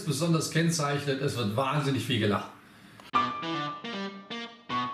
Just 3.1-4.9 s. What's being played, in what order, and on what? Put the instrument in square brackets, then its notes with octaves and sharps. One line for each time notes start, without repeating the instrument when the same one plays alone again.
[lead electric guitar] B2 [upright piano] D6
[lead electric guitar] E3
D3
A#3
G3
A#3
[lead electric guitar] B2 [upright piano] C#6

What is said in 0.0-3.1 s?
besonders kennzeichnet, es wird wahnsinnig viel gelacht.